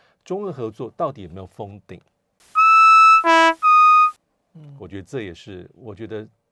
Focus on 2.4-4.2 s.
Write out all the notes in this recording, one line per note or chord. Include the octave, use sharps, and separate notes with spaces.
E6
E4
D#6